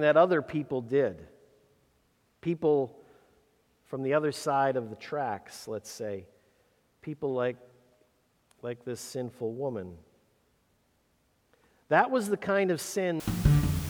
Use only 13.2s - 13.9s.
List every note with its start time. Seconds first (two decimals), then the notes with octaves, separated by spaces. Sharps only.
13.28 F3
13.45 D3
13.63 F2